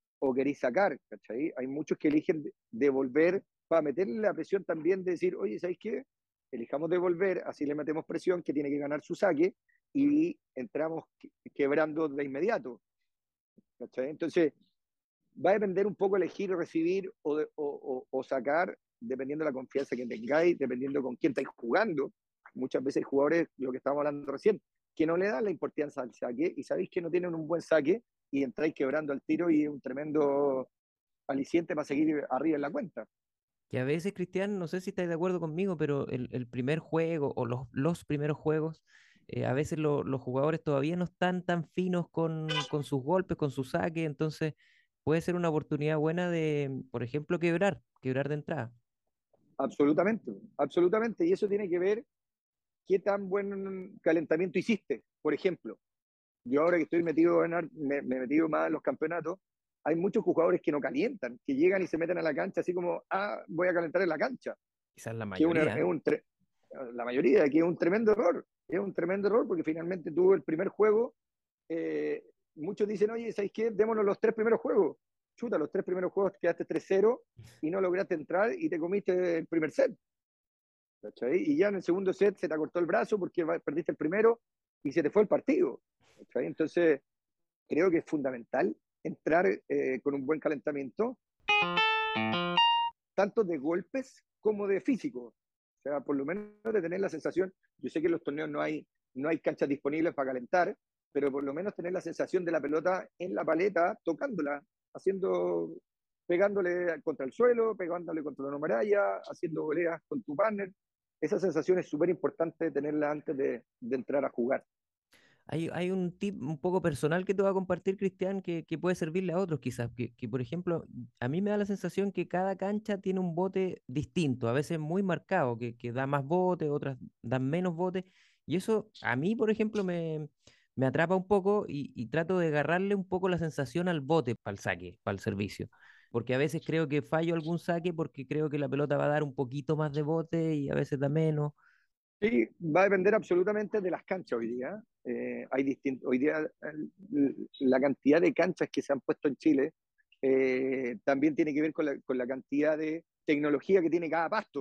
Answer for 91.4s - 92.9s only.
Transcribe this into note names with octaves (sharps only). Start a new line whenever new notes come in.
G#4
F3
A4
A2
F3
A#5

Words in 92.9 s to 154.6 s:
tanto de golpes como de físico. O sea, por lo menos de tener la sensación, yo sé que en los torneos no hay, no hay canchas disponibles para calentar, pero por lo menos tener la sensación de la pelota en la paleta, tocándola, haciendo, pegándole contra el suelo, pegándole contra la muralla, haciendo voleas con tu partner. Esa sensación es súper importante tenerla antes de, de entrar a jugar. Hay, hay un tip un poco personal que te voy a compartir, Cristian, que, que puede servirle a otros quizás. Que, que, por ejemplo, a mí me da la sensación que cada cancha tiene un bote distinto, a veces muy marcado, que, que da más bote, otras dan menos bote. Y eso a mí, por ejemplo, me, me atrapa un poco y, trato de agarrarle un poco la sensación al bote para el saque, para el servicio. Porque a veces creo que fallo algún saque porque creo que la pelota va a dar un poquito más de bote y a veces da menos. Sí, va a depender absolutamente de las canchas hoy día. Eh, hay hoy día la cantidad de canchas que se han puesto en Chile eh, también tiene que ver con la, con cantidad de tecnología que tiene cada pasto.